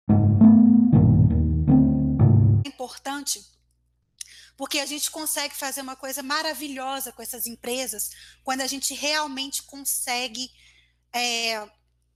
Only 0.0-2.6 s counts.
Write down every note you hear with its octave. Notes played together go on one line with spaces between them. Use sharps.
F#1 G#2
A3 B3
B1 G2 A#2 D#3
D#2
D2 A#3 C4
D2 G#2 C3